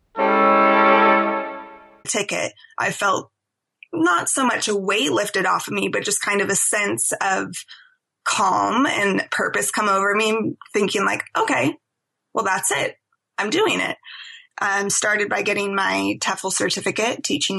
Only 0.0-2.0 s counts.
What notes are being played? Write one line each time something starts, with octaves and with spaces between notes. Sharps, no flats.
G3 G#3 C#4 E4 A4